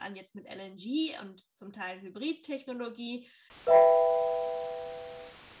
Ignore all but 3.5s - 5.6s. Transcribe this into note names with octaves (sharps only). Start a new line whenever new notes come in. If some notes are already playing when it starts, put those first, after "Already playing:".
B4 E5 G5 B5